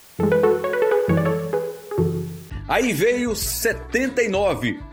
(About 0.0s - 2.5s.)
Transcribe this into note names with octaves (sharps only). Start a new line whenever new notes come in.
F#2 E3 G#3 A4
B4
F#4 A4
C#5
B4
A4
G#4 B4
F#2 E3 G#3 C#5
D5
A4 C#5
G#4 B4
G#4
F#2 C#3 E3 F#4 A4